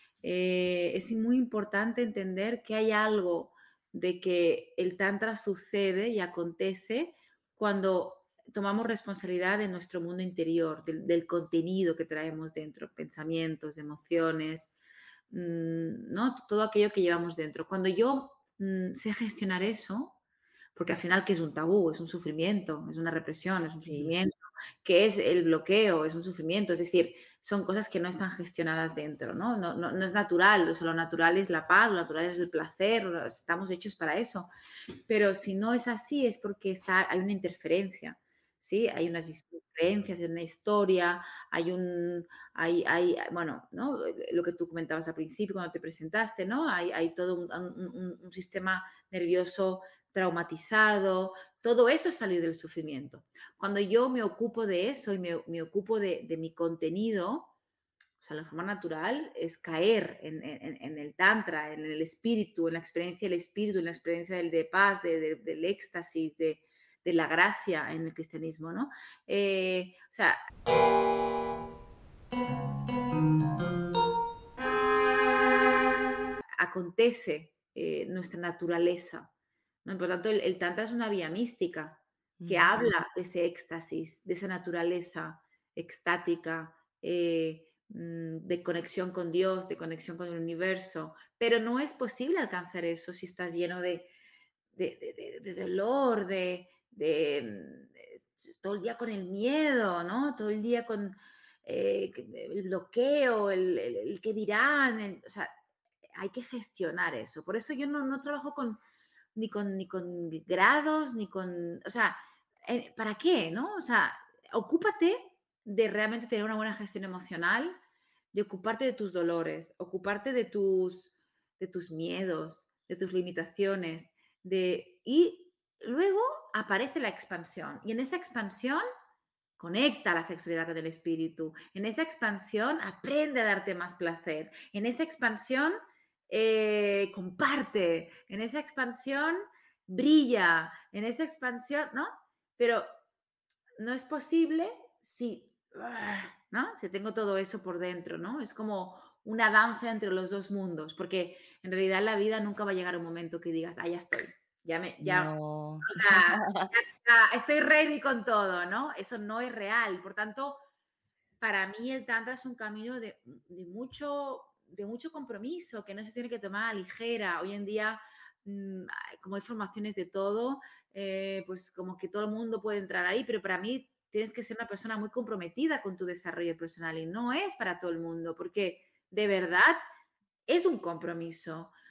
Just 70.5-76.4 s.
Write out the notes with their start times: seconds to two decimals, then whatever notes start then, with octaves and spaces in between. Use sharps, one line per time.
70.67 A#2 E3 G4 B4 C6
72.32 B3
72.48 C#2
72.89 B3
73.12 D#3
73.41 C#2
73.60 F3
73.95 A#4
74.58 C4 G#4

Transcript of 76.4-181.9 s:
acontece eh, nuestra naturaleza. ¿no? Por tanto, el, Tantra es una vía mística que habla de ese éxtasis, de esa naturaleza extática, eh, mm, de conexión con Dios, de conexión con el universo. Pero no es posible alcanzar eso si estás lleno de, de, dolor, de, todo el día con el miedo, ¿no? Todo el día con eh, el bloqueo, el, el, que dirán, o sea, hay que gestionar eso. Por eso yo no, trabajo con ni, con ni con grados, ni con, o sea, eh, ¿para qué? ¿No? O sea, ocúpate de realmente tener una buena gestión emocional, de ocuparte de tus dolores, ocuparte de tus, de tus miedos, de tus limitaciones, de, y luego aparece la expansión. Y en esa expansión conecta la sexualidad con el espíritu. En esa expansión aprende a darte más placer. En esa expansión eh, comparte. En esa expansión brilla. En esa expansión, ¿no? Pero no es posible si, ¿no? Si tengo todo eso por dentro, ¿no? Es como una danza entre los dos mundos, porque en realidad la vida nunca va a llegar un momento que digas, ah, ya estoy, ya me, ya, estoy ready con todo, ¿no? Eso no es real. Por tanto, para mí el Tantra es un camino de, mucho, de mucho compromiso, que no se tiene que tomar a ligera. Hoy en día, mm, como hay formaciones de todo, eh, pues como que todo el mundo puede entrar ahí, pero para mí tienes que ser una persona muy comprometida con tu desarrollo personal y no es para todo el mundo, porque de verdad es un compromiso